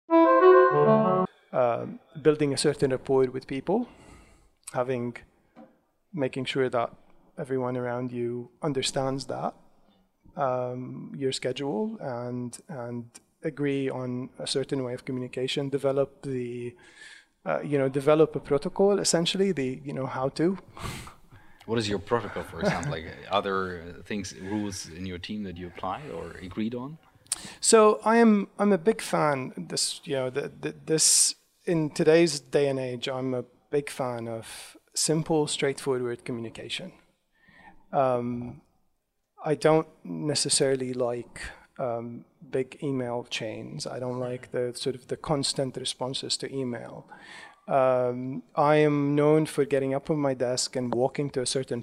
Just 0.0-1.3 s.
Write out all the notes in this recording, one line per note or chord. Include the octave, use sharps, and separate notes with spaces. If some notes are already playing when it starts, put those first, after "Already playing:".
E4
C5
F#4
C5
D3
A3
F#3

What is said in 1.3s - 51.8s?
um, building a certain rapport with people, having making sure that everyone around you understands that um, your schedule and and agree on a certain way of communication. Develop the uh, you know develop a protocol essentially the you know how to. What is your protocol, for example? like other things, rules in your team that you apply or agreed on? So I am I'm a big fan. This you know the, the, this in today's day and age, I'm a big fan of simple, straightforward communication. Um, I don't necessarily like um, big email chains. I don't like the sort of the constant responses to email. Um, I am known for getting up on my desk and walking to a certain